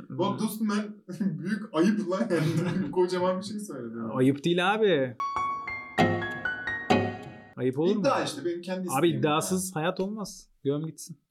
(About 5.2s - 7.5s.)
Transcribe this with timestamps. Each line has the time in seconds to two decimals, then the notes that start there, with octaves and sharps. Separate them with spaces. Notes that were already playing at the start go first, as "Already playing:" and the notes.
Already playing: C#6
5.36 C#6
5.68 C7
5.98 G#2 F3 C4 A#6
6.22 G#6
6.45 F#6
6.67 A#6
6.90 G#2 F#3 C#4 A#6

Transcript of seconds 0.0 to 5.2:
Bak dostum ben büyük ayıp lan yani. Kocaman bir şey söyledim. Ayıp değil abi.